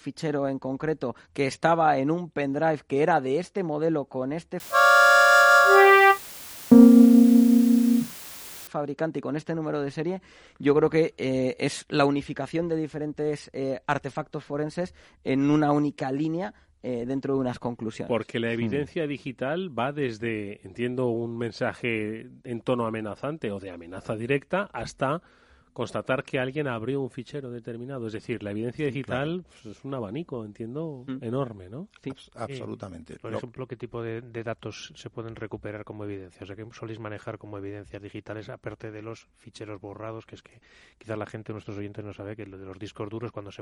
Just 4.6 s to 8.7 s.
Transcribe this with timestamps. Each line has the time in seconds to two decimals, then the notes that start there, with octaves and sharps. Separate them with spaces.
4.73 C#5 D5 F5
5.66 G4
6.72 A#3 C4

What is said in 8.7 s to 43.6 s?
fabricante y con este número de serie, yo creo que eh, es la unificación de diferentes eh, artefactos forenses en una única línea dentro de unas conclusiones. Porque la evidencia digital va desde, entiendo, un mensaje en tono amenazante o de amenaza directa hasta constatar que alguien abrió un fichero determinado. Es decir, la evidencia digital pues, es un abanico, entiendo, mm. enorme, ¿no? Sí, absolutamente. por ejemplo, ¿qué tipo de, datos se pueden recuperar como evidencia? O sea, ¿qué soléis manejar como evidencias digitales aparte de los ficheros borrados? Que es que quizás la gente, nuestros oyentes, no sabe que lo de los discos duros, cuando se